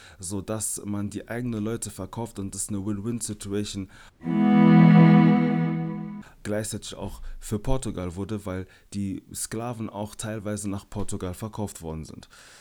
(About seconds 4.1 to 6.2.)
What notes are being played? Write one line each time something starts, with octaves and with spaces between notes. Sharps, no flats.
E3 G#3 B3